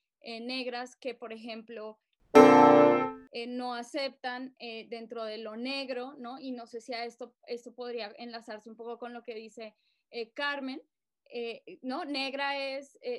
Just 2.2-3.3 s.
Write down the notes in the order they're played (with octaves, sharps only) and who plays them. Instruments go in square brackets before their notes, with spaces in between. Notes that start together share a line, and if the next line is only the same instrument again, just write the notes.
[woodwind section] A#2 D3 [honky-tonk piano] C4 A4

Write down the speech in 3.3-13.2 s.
no aceptan dentro de lo negro, ¿no? Y no sé si a esto, esto podría enlazarse un poco con lo que dice Carmen, ¿no? Negra es